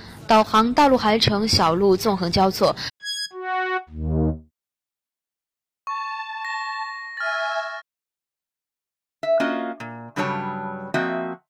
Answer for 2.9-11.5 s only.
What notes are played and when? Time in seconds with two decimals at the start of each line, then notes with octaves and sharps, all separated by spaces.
3.02 G#6
3.33 F#4
3.89 D#2
5.87 A5 C#6
6.45 A#6
7.17 E5 G#5 F6 A6
9.23 E5
9.40 A#3 C#4 F4 F#4 D#5
9.80 A#2
10.16 G2 C#3 F#3 G3 C#5 A5
10.94 F3 A#3 C4 F#4 D#5 E5